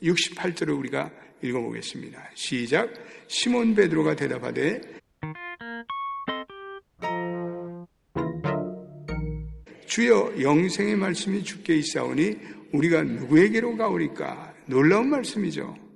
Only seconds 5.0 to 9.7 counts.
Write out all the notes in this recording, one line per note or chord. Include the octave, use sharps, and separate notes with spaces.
D#3
F4
A#3
C#6
C4 A4 D#5 C6
G4
F3 A4 D#5 A#5
D#2 C#3 E3 E4 F4 A#6
D3 F#3 F4 A#4 D#5 E5
A#1 D#3 A#4 C#7